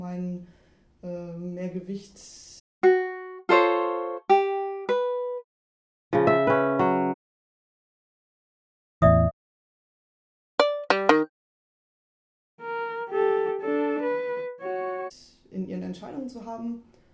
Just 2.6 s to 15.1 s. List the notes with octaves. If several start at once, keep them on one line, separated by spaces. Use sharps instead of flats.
F#4
F4 A4 C5 C#5
G4
B4
C#3 F3
E5
C#4 B4
F#3
E2 A2 E3 D5 E5 D#6
D5
G3
D#3
A#4
G4 A4
D4 A4
B4
F#4 C#5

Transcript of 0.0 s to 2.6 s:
meinen, äh, mehr Gewicht